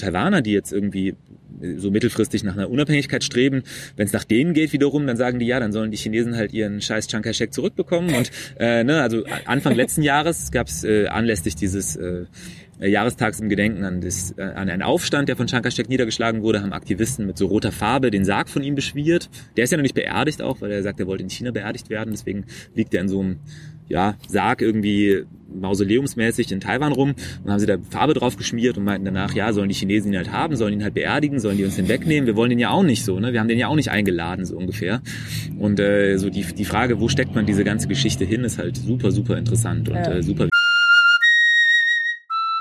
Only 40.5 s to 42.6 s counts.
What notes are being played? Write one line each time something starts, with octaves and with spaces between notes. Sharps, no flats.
F6
A#6
E6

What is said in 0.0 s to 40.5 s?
Taiwaner, die jetzt irgendwie so mittelfristig nach einer Unabhängigkeit streben. Wenn es nach denen geht wiederum, dann sagen die, ja, dann sollen die Chinesen halt ihren scheiß Chiang Kai-shek zurückbekommen. Und äh, ne, also Anfang letzten Jahres gab es äh, anlässlich dieses äh, Jahrestags im Gedenken an, das, äh, an einen Aufstand, der von Chiang Kai-shek niedergeschlagen wurde, haben Aktivisten mit so roter Farbe den Sarg von ihm beschmiert. Der ist ja noch nicht beerdigt auch, weil er sagt, er wollte in China beerdigt werden. Deswegen liegt er in so einem ja, Sarg irgendwie mausoleumsmäßig in Taiwan rum und haben sie da Farbe drauf geschmiert und meinten danach, ja, sollen die Chinesen ihn halt haben, sollen ihn halt beerdigen, sollen die uns den wegnehmen? Wir wollen den ja auch nicht so, ne? Wir haben den ja auch nicht eingeladen, so ungefähr. Und äh, so die, die Frage, wo steckt man diese ganze Geschichte hin, ist halt super, super interessant und ja. äh, super